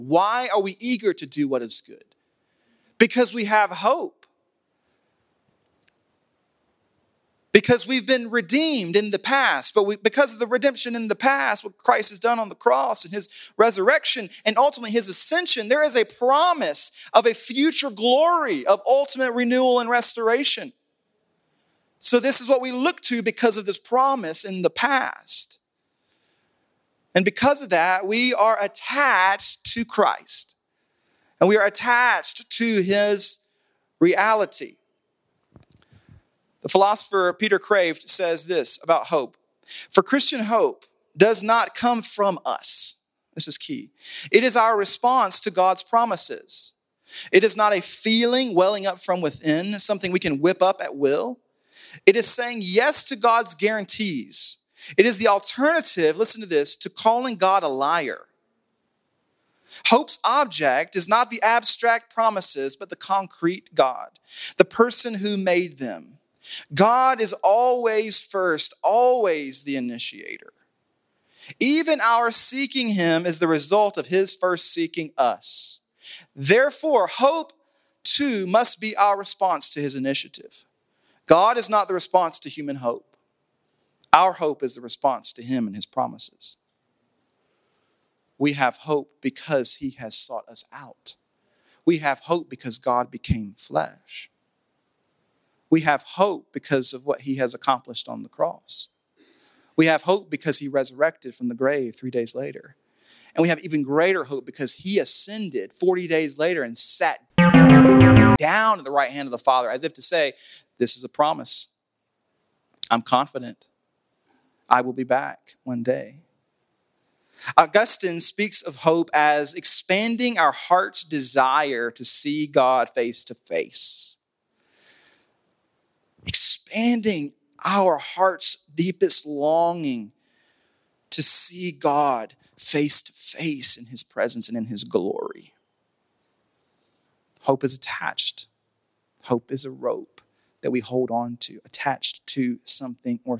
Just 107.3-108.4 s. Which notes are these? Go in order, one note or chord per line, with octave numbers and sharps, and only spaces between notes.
F3
E3 C4
D3
G4 C5
A2
A2 A3